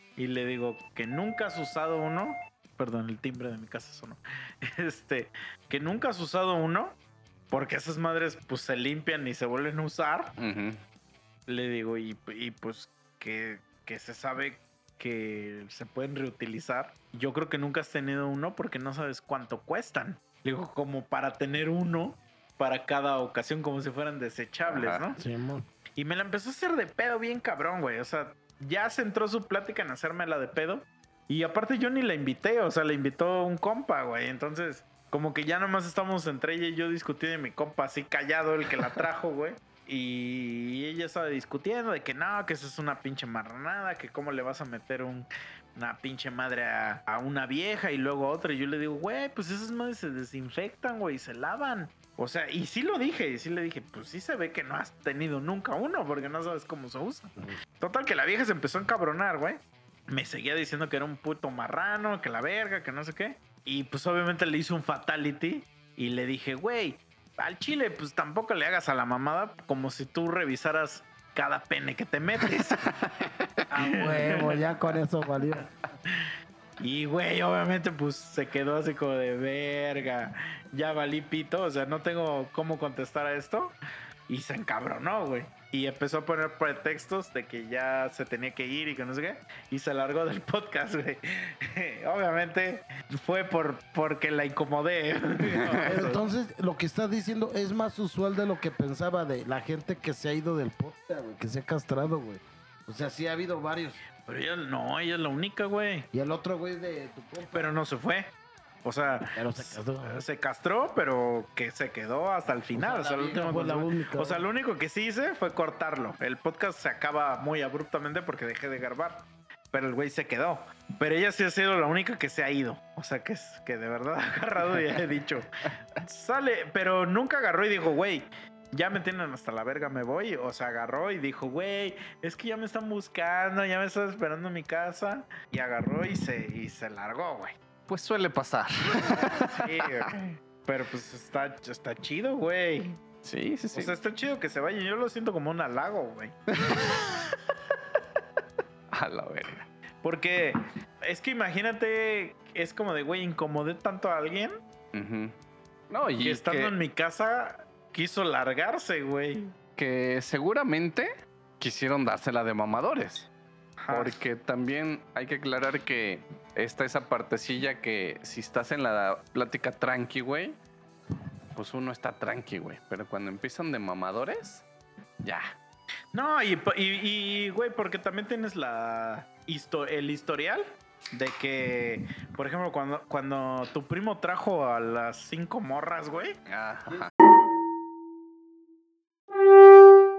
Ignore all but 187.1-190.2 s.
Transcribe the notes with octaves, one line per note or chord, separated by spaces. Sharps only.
E4
G4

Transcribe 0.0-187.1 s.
Y le digo, que nunca has usado uno. Perdón, el timbre de mi casa sonó. Este, que nunca has usado uno. Porque esas madres, pues se limpian y se vuelven a usar. Le digo, y, y pues que, que se sabe que se pueden reutilizar. Yo creo que nunca has tenido uno porque no sabes cuánto cuestan. Le digo, como para tener uno para cada ocasión, como si fueran desechables, Ajá. ¿no? Simón. Y me la empezó a hacer de pedo bien cabrón, güey. O sea, ya centró su plática en hacerme la de pedo. Y aparte yo ni la invité, o sea, la invitó un compa, güey. Entonces, como que ya nomás estamos entre ella y yo discutiendo y mi compa así callado, el que la trajo, güey. Y ella estaba discutiendo de que no, que eso es una pinche marranada, que cómo le vas a meter un, una pinche madre a, a una vieja y luego a otra. Y yo le digo, güey, pues esas madres se desinfectan, güey, y se lavan. O sea, y sí lo dije, y sí le dije, pues sí se ve que no has tenido nunca uno, porque no sabes cómo se usa. Total, que la vieja se empezó a encabronar, güey. Me seguía diciendo que era un puto marrano, que la verga, que no sé qué. Y pues obviamente le hice un fatality y le dije, güey, al chile, pues tampoco le hagas a la mamada como si tú revisaras cada pene que te metes. A huevo, ya con eso valió. Y, güey, obviamente, pues se quedó así como de verga. Ya valí pito, o sea, no tengo cómo contestar a esto. Y se encabronó, güey. Y empezó a poner pretextos de que ya se tenía que ir y que no sé qué. Y se largó del podcast, güey. Obviamente fue por porque la incomodé. Entonces, lo que estás diciendo es más usual de lo que pensaba de la gente que se ha ido del podcast, güey, que se ha castrado, güey. O sea, sí ha habido varios. Pero ella no, ella es la única, güey. Y el otro, güey, de tu compa. Pero no se fue. O sea, Pero se castró. se castró, pero que se quedó hasta el final. O sea, la último fue la única, o sea, lo único que sí hice fue cortarlo. El podcast se acaba muy abruptamente porque dejé de grabar. Pero el güey se quedó. Pero ella sí ha sido la única que se ha ido. O sea, que, es, que de verdad ha agarrado y he dicho. Sale, pero nunca agarró y dijo, güey, ya me tienen hasta la verga, me voy. O sea, agarró y dijo, güey, es que ya me están buscando, ya me están esperando en mi casa. Y agarró y se, y se largó, güey. Pues suele pasar. Sí, güey. Pero pues está, está chido, güey. Sí, sí, sí. O sea, está chido que se vaya. Yo lo siento como un halago, güey. A la verga. Porque es que imagínate, es como de, güey, incomodé tanto a alguien. No, y que estando que, en mi casa quiso largarse, güey. que seguramente quisieron dársela de mamadores. Ajá. Porque también hay que aclarar que está esa partecilla que si estás en la plática tranqui, güey, pues uno está tranqui, güey. Pero cuando empiezan de mamadores, ya. No, y, y, y, güey, porque también tienes la histo- el historial de que, por ejemplo, cuando, cuando tu primo trajo a las cinco morras, güey. Ajá.